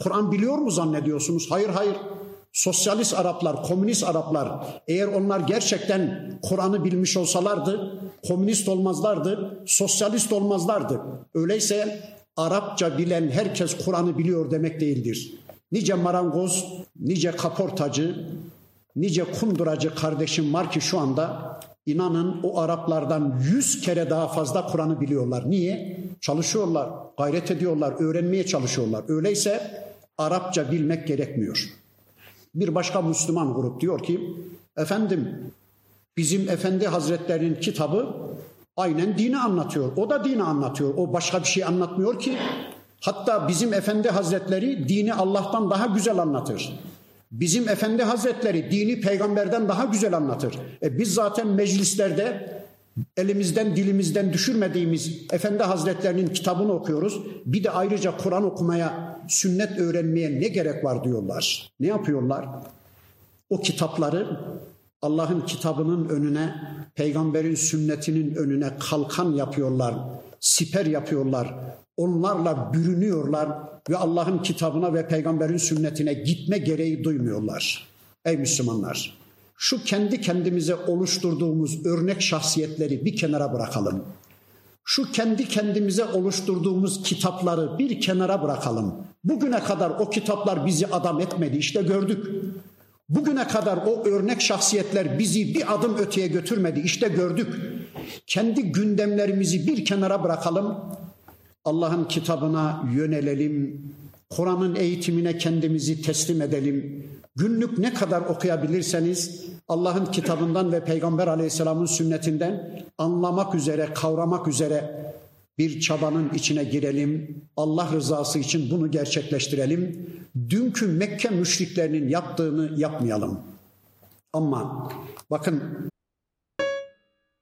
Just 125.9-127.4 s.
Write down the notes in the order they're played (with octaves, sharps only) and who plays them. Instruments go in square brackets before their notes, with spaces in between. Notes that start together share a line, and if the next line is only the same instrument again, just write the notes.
[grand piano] C#5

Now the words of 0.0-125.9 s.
Kur'an biliyor mu zannediyorsunuz? Hayır hayır. Sosyalist Araplar, komünist Araplar eğer onlar gerçekten Kur'an'ı bilmiş olsalardı komünist olmazlardı, sosyalist olmazlardı. Öyleyse Arapça bilen herkes Kur'an'ı biliyor demek değildir. Nice marangoz, nice kaportacı, nice kunduracı kardeşim var ki şu anda inanın o Araplardan yüz kere daha fazla Kur'an'ı biliyorlar. Niye? Çalışıyorlar, gayret ediyorlar, öğrenmeye çalışıyorlar. Öyleyse Arapça bilmek gerekmiyor. Bir başka Müslüman grup diyor ki, efendim bizim Efendi Hazretlerinin kitabı aynen dini anlatıyor. O da dini anlatıyor. O başka bir şey anlatmıyor ki. Hatta bizim Efendi Hazretleri dini Allah'tan daha güzel anlatır. Bizim Efendi Hazretleri dini peygamberden daha güzel anlatır. E biz zaten meclislerde elimizden dilimizden düşürmediğimiz Efendi Hazretlerinin kitabını okuyoruz. Bir de ayrıca Kur'an okumaya, sünnet öğrenmeye ne gerek var diyorlar. Ne yapıyorlar? O kitapları Allah'ın kitabının önüne, peygamberin sünnetinin önüne kalkan yapıyorlar, siper yapıyorlar. Onlarla bürünüyorlar ve Allah'ın kitabına ve peygamberin sünnetine gitme gereği duymuyorlar. Ey Müslümanlar! Şu kendi kendimize oluşturduğumuz örnek şahsiyetleri bir kenara bırakalım. Şu kendi kendimize oluşturduğumuz kitapları bir kenara bırakalım. Bugüne kadar o kitaplar bizi adam etmedi. İşte gördük. Bugüne kadar o örnek şahsiyetler bizi bir adım öteye götürmedi. İşte gördük. Kendi gündemlerimizi bir kenara bırakalım. Allah'ın kitabına yönelelim. Kur'an'ın eğitimine kendimizi teslim edelim. Günlük ne kadar okuyabilirseniz Allah'ın kitabından ve Peygamber Aleyhisselam'ın sünnetinden anlamak üzere, kavramak üzere bir çabanın içine girelim. Allah rızası için bunu gerçekleştirelim. Dünkü Mekke müşriklerinin yaptığını yapmayalım. Ama bakın